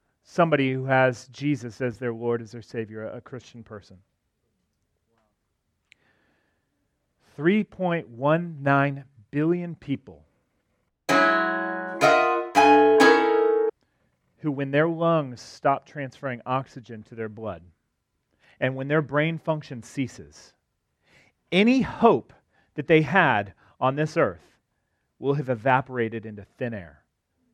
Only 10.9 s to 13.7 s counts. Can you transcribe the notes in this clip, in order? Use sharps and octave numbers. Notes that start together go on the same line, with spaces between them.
F#3 G#3 C#4 E4
F4 A#4 D#5 E5 F#5
G2 A3 G#5
C#4 D#4 E4 A4 A#4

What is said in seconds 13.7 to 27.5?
who, when their lungs stop transferring oxygen to their blood, and when their brain function ceases, any hope that they had on this earth will have evaporated into thin air,